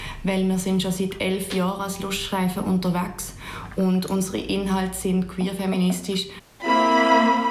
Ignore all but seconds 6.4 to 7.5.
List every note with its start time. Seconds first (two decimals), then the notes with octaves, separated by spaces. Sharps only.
6.64 A#3 C4 E4 B5